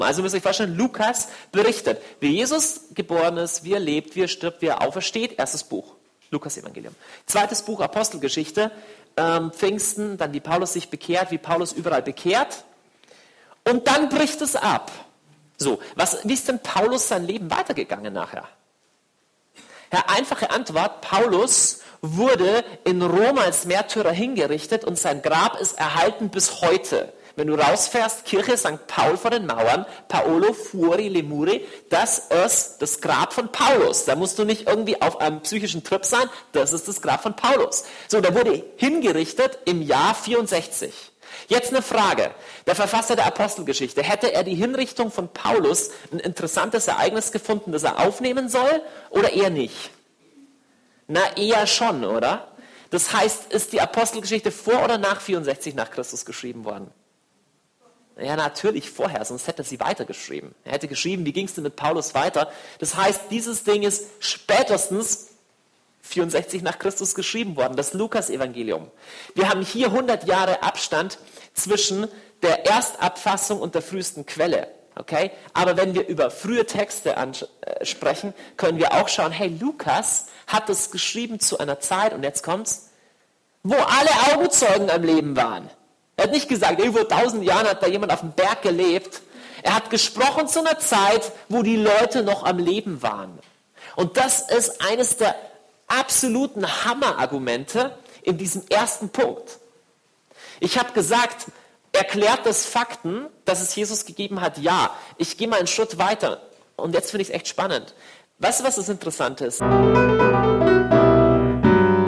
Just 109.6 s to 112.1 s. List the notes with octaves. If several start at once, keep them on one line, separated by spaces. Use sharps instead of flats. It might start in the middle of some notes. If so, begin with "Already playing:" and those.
Already playing: C2 B2 G3
G4
A4
B4
A4
C2 B2 G3 B4
G4
A4
E4
F#4
C2 B2 G3 E4
G2 F#3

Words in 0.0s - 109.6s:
Also müsst ihr euch vorstellen, Lukas berichtet, wie Jesus geboren ist, wie er lebt, wie er stirbt, wie er aufersteht. Erstes Buch, Lukas Evangelium. Zweites Buch, Apostelgeschichte, ähm, Pfingsten, dann wie Paulus sich bekehrt, wie Paulus überall bekehrt. Und dann bricht es ab. So, was, wie ist denn Paulus sein Leben weitergegangen nachher? Ja, einfache Antwort, Paulus wurde in Rom als Märtyrer hingerichtet und sein Grab ist erhalten bis heute. Wenn du rausfährst, Kirche St. Paul vor den Mauern, Paolo Fuori Lemuri, das ist das Grab von Paulus. Da musst du nicht irgendwie auf einem psychischen Trip sein, das ist das Grab von Paulus. So, der wurde hingerichtet im Jahr 64. Jetzt eine Frage. Der Verfasser der Apostelgeschichte, hätte er die Hinrichtung von Paulus ein interessantes Ereignis gefunden, das er aufnehmen soll, oder eher nicht? Na, eher schon, oder? Das heißt, ist die Apostelgeschichte vor oder nach 64 nach Christus geschrieben worden? Ja, natürlich vorher, sonst hätte er sie weitergeschrieben. Er hätte geschrieben, wie ging es denn mit Paulus weiter? Das heißt, dieses Ding ist spätestens 64 nach Christus geschrieben worden, das Lukas-Evangelium. Wir haben hier 100 Jahre Abstand zwischen der Erstabfassung und der frühesten Quelle. Okay? Aber wenn wir über frühe Texte äh, sprechen, können wir auch schauen, hey, Lukas hat es geschrieben zu einer Zeit, und jetzt kommt's, wo alle Augenzeugen am Leben waren. Er hat nicht gesagt, über tausend Jahren hat da jemand auf dem Berg gelebt. Er hat gesprochen zu einer Zeit, wo die Leute noch am Leben waren. Und das ist eines der absoluten Hammerargumente in diesem ersten Punkt. Ich habe gesagt, erklärt das Fakten, dass es Jesus gegeben hat? Ja. Ich gehe mal einen Schritt weiter. Und jetzt finde ich es echt spannend. Weißt du, was das Interessante ist?